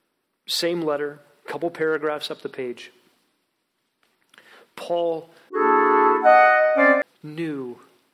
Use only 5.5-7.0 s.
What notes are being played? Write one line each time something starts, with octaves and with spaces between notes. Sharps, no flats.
A#3 D4 E4 F#4 G#4 A4
D#5 F#5
C4 C#4 C5 D5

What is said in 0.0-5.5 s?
Same letter, couple paragraphs up the page. Paul